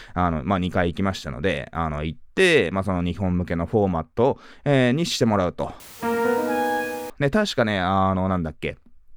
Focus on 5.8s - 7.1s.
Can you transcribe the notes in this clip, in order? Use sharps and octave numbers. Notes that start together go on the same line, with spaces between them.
A#3 A#4
A#3
B3
D#4
G#5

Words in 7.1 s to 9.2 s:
ね、確かね、あの、なんだっけ、